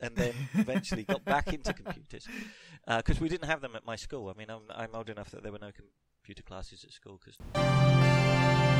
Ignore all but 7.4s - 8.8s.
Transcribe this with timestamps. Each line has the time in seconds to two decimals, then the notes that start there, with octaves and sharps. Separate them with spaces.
7.55 D2 C3 F3 D5 G5
8.01 F5 A5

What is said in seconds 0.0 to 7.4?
and then eventually got back into computers because we didn't have them at my school. I mean, I'm, I'm old enough that there were no computer classes at school because